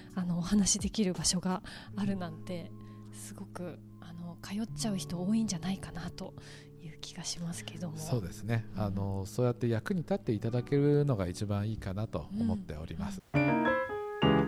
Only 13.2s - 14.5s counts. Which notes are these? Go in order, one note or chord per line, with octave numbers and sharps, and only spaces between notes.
C#3 D4 D7
A#3 D#4 E4
C5 B5 E6 G#6
G#4
C#2 E3 G#3 C#4 G4 F7